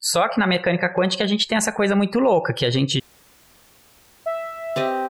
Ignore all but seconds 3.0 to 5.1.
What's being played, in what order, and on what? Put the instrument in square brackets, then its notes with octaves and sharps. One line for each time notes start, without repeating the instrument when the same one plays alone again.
[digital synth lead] E5
[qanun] C4 G4 D#5